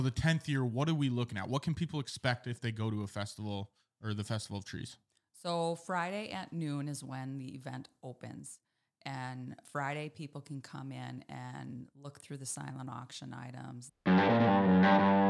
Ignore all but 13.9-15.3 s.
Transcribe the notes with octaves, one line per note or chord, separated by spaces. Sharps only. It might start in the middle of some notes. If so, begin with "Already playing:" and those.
F#2
G2
A#2
A#2
G2
F#2
G2
G2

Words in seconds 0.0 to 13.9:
So the tenth year, what are we looking at? What can people expect if they go to a festival or the festival of trees? So Friday at noon is when the event opens. And Friday, people can come in and look through the silent auction items.